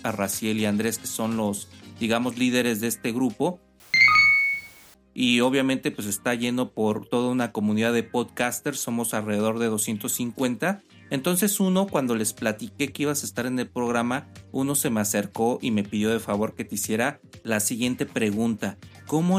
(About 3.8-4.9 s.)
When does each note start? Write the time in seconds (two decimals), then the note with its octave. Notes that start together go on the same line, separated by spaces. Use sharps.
3.94 C7
4.01 C#7
4.08 D#6
4.15 C#7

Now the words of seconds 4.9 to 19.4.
Y obviamente pues está lleno por toda una comunidad de podcasters, somos alrededor de 250 entonces uno, cuando les platiqué que ibas a estar en el programa, uno se me acercó y me pidió de favor que te hiciera la siguiente pregunta. ¿Cómo